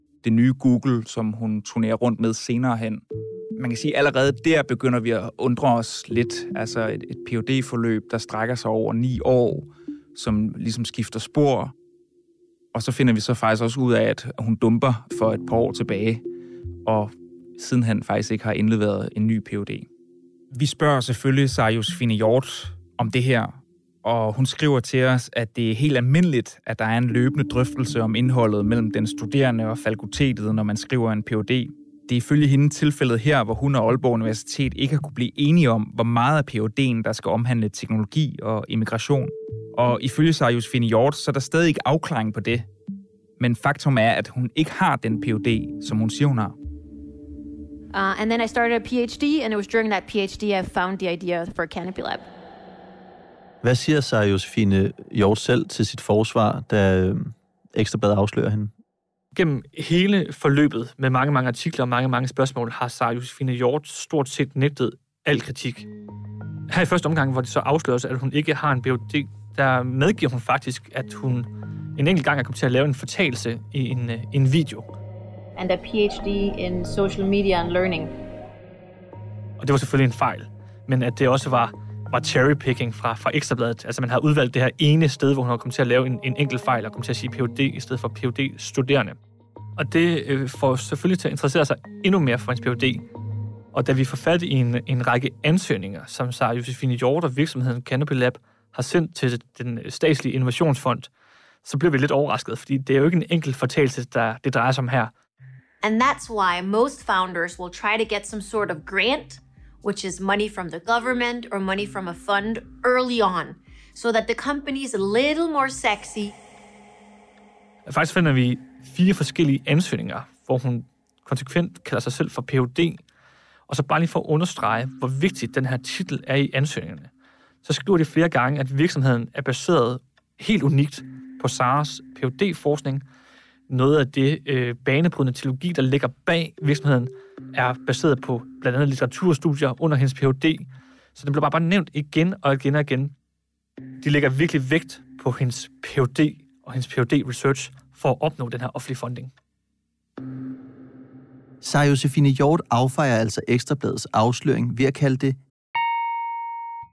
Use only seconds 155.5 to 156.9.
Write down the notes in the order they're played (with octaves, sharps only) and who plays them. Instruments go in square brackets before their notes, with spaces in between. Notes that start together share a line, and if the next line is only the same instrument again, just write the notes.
[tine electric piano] A#5 C#7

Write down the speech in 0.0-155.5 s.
det nye Google, som hun turnerer rundt med senere hen. Man kan sige, at allerede der begynder vi at undre os lidt. Altså et, et phd forløb der strækker sig over ni år, som ligesom skifter spor. Og så finder vi så faktisk også ud af, at hun dumper for et par år tilbage og sidenhen faktisk ikke har indleveret en ny PhD. Vi spørger selvfølgelig Sara Josefine Hjort om det her, og hun skriver til os, at det er helt almindeligt, at der er en løbende drøftelse om indholdet mellem den studerende og fakultetet, når man skriver en Ph.D. Det er ifølge hende tilfældet her, hvor hun og Aalborg Universitet ikke har kunne blive enige om, hvor meget af Ph.D.'en, der skal omhandle teknologi og immigration. Og ifølge Sara Josefine Hjort, så er der stadig ikke afklaring på det. Men faktum er, at hun ikke har den Ph.D., som hun siger, hun har. Uh, and then I started a PhD, and it was during that PhD I found the idea for Canopy Lab. Hvad siger Sara Josefine Hjort selv til sit forsvar, da øh, Ekstrabladet afslører hende? Gennem hele forløbet med mange, mange artikler og mange, mange spørgsmål, har Sara Josefine Hjort stort set nægtet al kritik. Her i første omgang, hvor det så afsløres, at hun ikke har en Ph.D., der medgiver hun faktisk, at hun en enkelt gang er kommet til at lave en fortalelse i en, øh, en video. And a PhD in social media and learning. Og det var selvfølgelig en fejl. Men at det også var, var cherrypicking fra, fra Ekstrabladet. Altså man har udvalgt det her ene sted, hvor hun har kommet til at lave en, en enkelt fejl og kommet til at sige Ph.D. i stedet for Ph.D. studerende. Og det øh, får selvfølgelig til at interessere sig endnu mere for hendes Ph.D. Og da vi får fat i en, en række ansøgninger, som Sara Josefine Hjort og virksomheden Canopy Lab har sendt til den statslige innovationsfond, så bliver vi lidt overrasket, fordi det er jo ikke en enkelt fortælling, der det drejer sig om her. And that's why most founders will try to get some sort of grant, which is money from the government or money from a fund early on, so that the company is a little more sexy. Faktisk finder vi fire forskellige ansøgninger, hvor hun konsekvent kalder sig selv for Ph.D., og så bare lige for at understrege, hvor vigtigt den her titel er i ansøgningerne, så skriver de flere gange, at virksomheden er baseret helt unikt på SARS Ph.D.-forskning. Noget af det øh, banebrydende teologi, der ligger bag virksomheden, er baseret på blandt andet litteraturstudier under hendes Ph.D. Så det bliver bare, bare nævnt igen og igen og igen. De lægger virkelig vægt på hendes Ph.D. og hendes Ph.D.-research for at opnå den her offentlige funding. Sarah Josefine Hjort affejer altså Ekstrabladets afsløring ved at kalde det